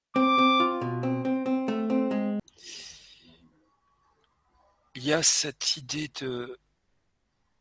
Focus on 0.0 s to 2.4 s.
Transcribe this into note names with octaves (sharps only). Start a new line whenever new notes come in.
C4 D6
C4
F4
B2
C4
C4
C4
A3
C4
G#3